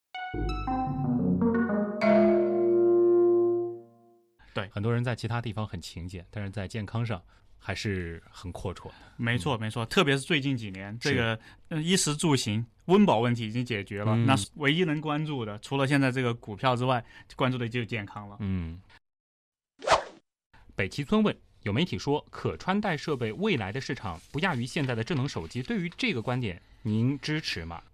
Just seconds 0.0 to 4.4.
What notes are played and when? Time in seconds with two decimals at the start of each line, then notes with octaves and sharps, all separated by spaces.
0.14 F#5
0.34 G#1
0.49 E6
0.67 C4
0.86 G1
1.04 B2
1.19 F#2
1.41 A#3
1.54 F#4
1.69 G#3
2.01 A#2 G#3 F4 D#5 E5